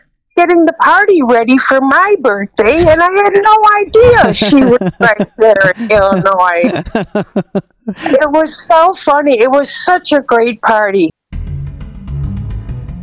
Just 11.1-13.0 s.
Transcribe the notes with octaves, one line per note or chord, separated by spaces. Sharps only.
E1
C#2
F#2
A3
G3
C#2
G2
G#1
A1
B2
F3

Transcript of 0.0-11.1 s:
getting the party ready for my birthday, and I had no idea she was right there in Illinois. It was so funny. It was such a great party.